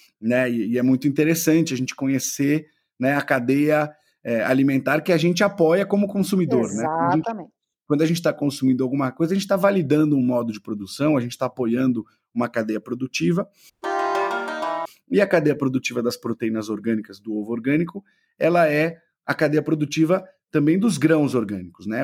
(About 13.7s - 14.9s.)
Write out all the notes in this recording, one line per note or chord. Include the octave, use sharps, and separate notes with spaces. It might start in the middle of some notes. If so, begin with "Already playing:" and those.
D#4 F4 G4
E3
G3
A#3
D#4
E3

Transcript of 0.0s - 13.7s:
né? E, e, é muito interessante a gente conhecer né, a cadeia é, alimentar que a gente apoia como consumidor, Exatamente. né? Quando a gente está consumindo alguma coisa, a gente está validando um modo de produção, a gente está apoiando uma cadeia produtiva,